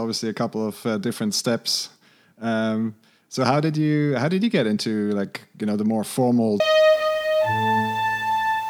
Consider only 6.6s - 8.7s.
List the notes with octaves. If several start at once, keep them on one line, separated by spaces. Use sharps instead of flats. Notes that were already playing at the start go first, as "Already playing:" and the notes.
Already playing: D#5
D#5
A2 A3 A5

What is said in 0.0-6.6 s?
obviously a couple of uh, different steps. Um, so how did you how did you get into like you know the more formal